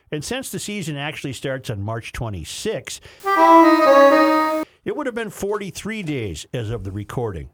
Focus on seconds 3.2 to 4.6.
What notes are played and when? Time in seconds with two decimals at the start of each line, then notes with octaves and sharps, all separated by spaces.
3.26 G4
3.37 E4
3.62 D#4
3.81 D#4
3.86 C#4
4.11 D#4